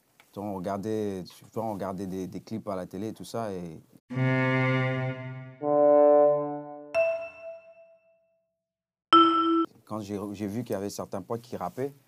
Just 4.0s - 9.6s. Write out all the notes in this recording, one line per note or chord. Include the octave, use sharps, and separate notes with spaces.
C3
D3
E5
E4